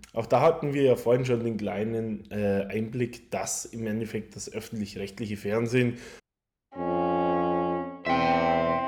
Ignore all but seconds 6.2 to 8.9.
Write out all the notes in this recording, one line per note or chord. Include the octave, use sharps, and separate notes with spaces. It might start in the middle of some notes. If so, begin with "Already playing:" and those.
F2 C#4
E2 C4 E5 G5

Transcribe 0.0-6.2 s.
Auch da hatten wir ja vorhin schon den kleinen äh, Einblick, dass im Endeffekt das öffentlich-rechtliche Fernsehen